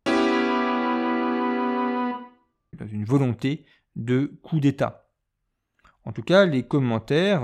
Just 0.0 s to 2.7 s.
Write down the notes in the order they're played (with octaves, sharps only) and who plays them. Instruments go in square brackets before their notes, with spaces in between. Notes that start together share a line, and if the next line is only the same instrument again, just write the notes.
[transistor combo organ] B3 [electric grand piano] C#4 E4 G4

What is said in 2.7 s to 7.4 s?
dans une volonté de coup d'État. En tout cas, les commentaires